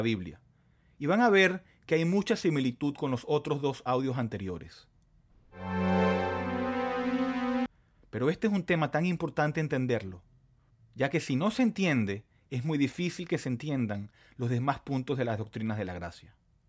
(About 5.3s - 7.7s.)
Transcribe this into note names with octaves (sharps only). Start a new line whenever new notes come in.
F#2 F#3 A4 C5 G5 A5
B3 C4